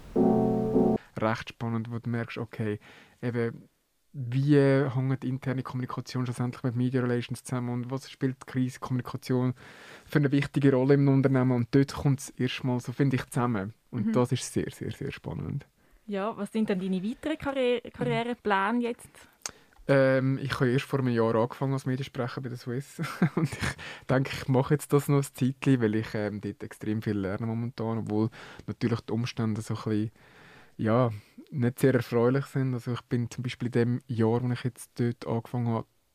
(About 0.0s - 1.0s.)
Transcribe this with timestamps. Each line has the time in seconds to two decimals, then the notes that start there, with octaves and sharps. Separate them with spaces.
0.16 C3 F#3 A3
0.73 C3 F#3 A3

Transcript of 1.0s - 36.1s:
recht spannend, wo du merkst, okay, eben wie hängt interne Kommunikation schlussendlich mit Media Relations zusammen und was spielt Krisenkommunikation für eine wichtige Rolle im Unternehmen und dort kommt es erstmal so, finde ich, zusammen und mhm. das ist sehr, sehr, sehr spannend. Ja, was sind denn deine weiteren Karri Karrierepläne jetzt? Ähm, ich habe erst vor einem Jahr angefangen als Mediensprecher bei der Swiss und ich denke, ich mache jetzt das noch ein Zeitchen, weil ich ähm, dort extrem viel lerne momentan, obwohl natürlich die Umstände so ein bisschen ja, nicht sehr erfreulich sind. Also ich bin zum Beispiel in dem Jahr, wo ich jetzt dort angefangen habe,